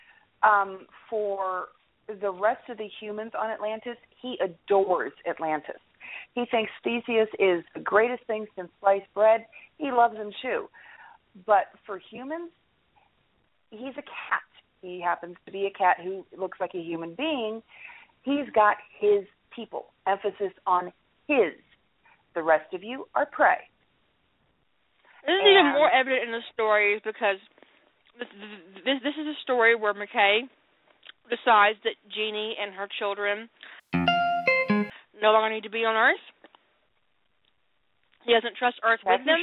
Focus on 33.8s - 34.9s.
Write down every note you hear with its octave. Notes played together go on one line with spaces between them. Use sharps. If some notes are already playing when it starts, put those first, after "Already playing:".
F2
F5
C5
G#3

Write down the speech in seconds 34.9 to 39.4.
no longer need to be on Earth. He doesn't trust Earth with them.